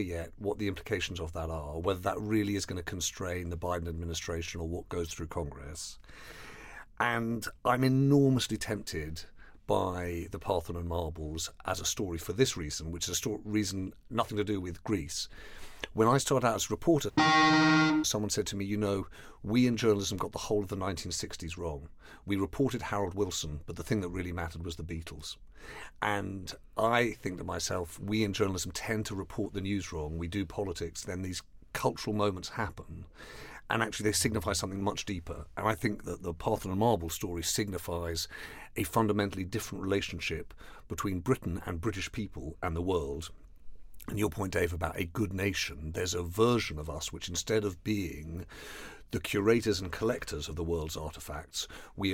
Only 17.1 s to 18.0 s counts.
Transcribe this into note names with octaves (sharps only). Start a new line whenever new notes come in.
D#4 G5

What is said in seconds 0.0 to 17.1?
yet what the implications of that are, whether that really is going to constrain the Biden administration or what goes through Congress. And I'm enormously tempted by the Parthenon marbles as a story for this reason, which is a story, reason nothing to do with Greece. When I started out as a reporter,